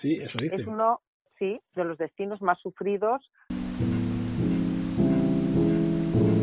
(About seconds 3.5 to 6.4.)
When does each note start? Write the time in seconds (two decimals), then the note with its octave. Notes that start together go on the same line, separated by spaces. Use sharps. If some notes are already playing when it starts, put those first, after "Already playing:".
Already playing: F#3 B3 D4
3.79 A2 F#3 B3
4.38 F3 G#3 C4 D#4
4.97 C#3 E3 G3 C4 E4
5.55 E3 G#3 C#4 E4
6.13 A2 F3 G#3 C#4